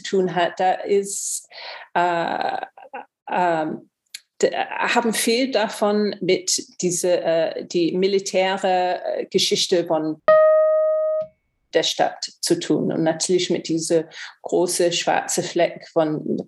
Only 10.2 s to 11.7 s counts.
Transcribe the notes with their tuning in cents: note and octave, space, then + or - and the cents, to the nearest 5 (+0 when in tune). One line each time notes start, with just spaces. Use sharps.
D#5 +5